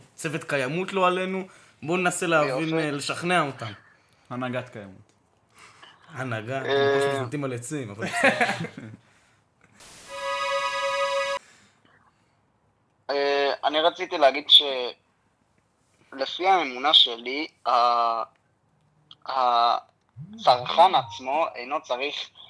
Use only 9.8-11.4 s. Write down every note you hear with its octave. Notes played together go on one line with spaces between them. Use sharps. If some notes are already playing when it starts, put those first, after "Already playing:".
C#5 B5 D#6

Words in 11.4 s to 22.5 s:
אה, אני רציתי להגיד שלפי האמונה שלי, הצרכן עצמו אינו צריך